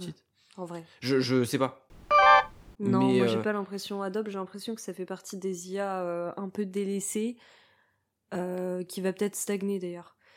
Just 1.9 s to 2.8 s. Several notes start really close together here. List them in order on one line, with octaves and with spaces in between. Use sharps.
D5 D6 G5 C5 A5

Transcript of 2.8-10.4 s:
Non, mais, moi euh, j'ai pas l'impression Adobe, j'ai l'impression que ça fait partie des IA euh, un peu délaissées, euh, qui va peut-être stagner d'ailleurs.